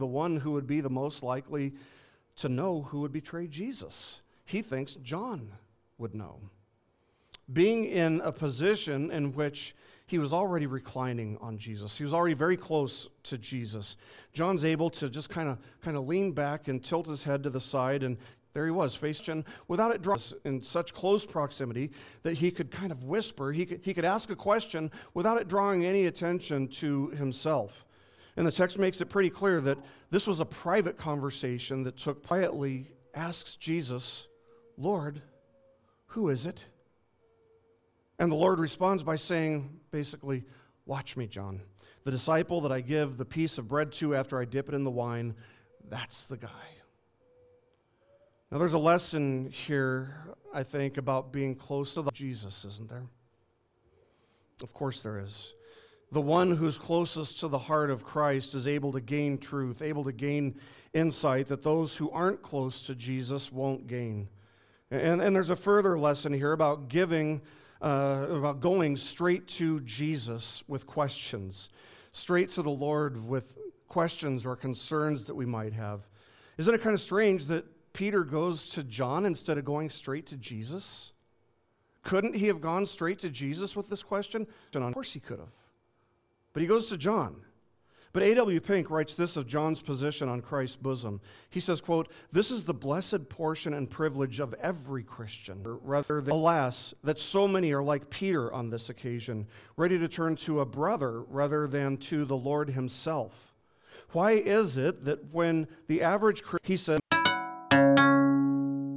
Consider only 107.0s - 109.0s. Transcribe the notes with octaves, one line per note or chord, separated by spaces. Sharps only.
E4
F#5
C#3
C#4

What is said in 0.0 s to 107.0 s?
the one who would be the most likely to know who would betray Jesus. He thinks John would know. Being in a position in which he was already reclining on Jesus, he was already very close to Jesus. John's able to just kind of kind of lean back and tilt his head to the side, and there he was, face chin, without it drawing in such close proximity that he could kind of whisper. He could, he could ask a question without it drawing any attention to himself. And the text makes it pretty clear that this was a private conversation that took quietly, asks Jesus, Lord, who is it? And the Lord responds by saying, basically, Watch me, John. The disciple that I give the piece of bread to after I dip it in the wine, that's the guy. Now, there's a lesson here, I think, about being close to the Jesus, isn't there? Of course, there is the one who's closest to the heart of Christ is able to gain truth, able to gain insight that those who aren't close to Jesus won't gain. And, and there's a further lesson here about giving, uh, about going straight to Jesus with questions, straight to the Lord with questions or concerns that we might have. Isn't it kind of strange that Peter goes to John instead of going straight to Jesus? Couldn't he have gone straight to Jesus with this question? Of course he could have. But he goes to John. But A.W. Pink writes this of John's position on Christ's bosom. He says, quote, This is the blessed portion and privilege of every Christian. Rather than, alas, that so many are like Peter on this occasion, ready to turn to a brother rather than to the Lord himself. Why is it that when the average Christian,